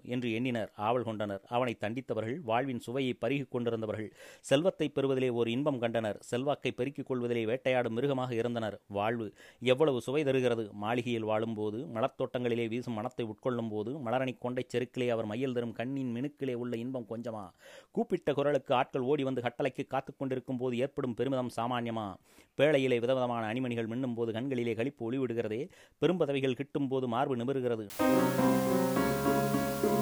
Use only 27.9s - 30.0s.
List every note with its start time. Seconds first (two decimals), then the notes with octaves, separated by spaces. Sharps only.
27.99 C4 D#4
28.09 C3 F#3
28.18 C#4
28.38 C2 C4
28.67 C3 F#3
28.96 C#2 C#4
29.25 C#3 G#3 C#4
29.54 C#2 C#4
29.83 C#3 G#3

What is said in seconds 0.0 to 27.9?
என்று எண்ணினர் ஆவல் கொண்டனர். அவனை தண்டித்தவர்கள் வாழ்வின் சுவையை பருகிக் கொண்டிருந்தவர்கள் செல்வத்தை பெறுவதிலே ஒரு இன்பம் கண்டனர் செல்வாக்கை பெருக்கிக் கொள்வதிலே வேட்டையாடும் மிருகமாக இருந்தனர். வாழ்வு எவ்வளவு சுவை தருகிறது? மாளிகையில் வாழும்போது மலர்த்தோட்டங்களிலே வீசும் மனத்தை உட்கொள்ளும் போது மலரணி கொண்டை செருக்கிலே அவர் மையில் தரும் கண்ணின் மினுக்கிலே உள்ள இன்பம் கொஞ்சமா? கூப்பிட்ட குரலுக்கு ஆட்கள் ஓடி வந்து கட்டளைக்கு காத்துக் கொண்டிருக்கும் போது ஏற்படும் பெருமிதம் சாமானியமா? பேழையிலே விதவிதமான அணிமணிகள் மின்னும் போது கண்களிலே கழிப்பு ஒளிவிடுகிறதே பெரும்பதவிகள் கிட்டும் போது மார்பு நிமிருகிறது?